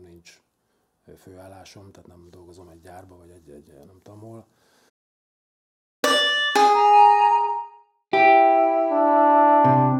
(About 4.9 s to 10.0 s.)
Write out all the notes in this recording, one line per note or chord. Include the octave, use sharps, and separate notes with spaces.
D5
G#4
G#5 A#5
E4 G4
D4
C3